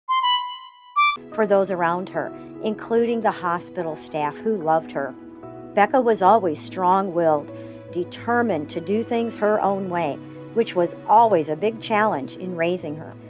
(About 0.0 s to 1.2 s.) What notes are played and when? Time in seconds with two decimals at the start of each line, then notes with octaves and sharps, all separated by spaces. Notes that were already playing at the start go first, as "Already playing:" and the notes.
0.09 C6
0.22 B5
0.96 D6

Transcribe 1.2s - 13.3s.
for those around her, including the hospital staff who loved her. Becca was always strong willed, determined to do things her own way which was always a big challenge in raising her,